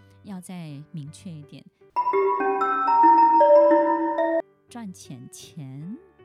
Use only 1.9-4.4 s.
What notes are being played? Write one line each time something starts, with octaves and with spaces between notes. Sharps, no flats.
B5
G4
C#4
E6
A#5
E4
A#5
D5
B5
E4
E4
E5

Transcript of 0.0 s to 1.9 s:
要再明确一点。